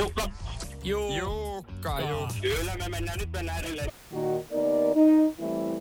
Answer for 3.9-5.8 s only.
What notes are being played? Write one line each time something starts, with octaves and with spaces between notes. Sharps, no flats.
A#2 D#3 F#4
D#2 B3 D#4 A#4 D5
D#4
E3 G3 A3 C4 E4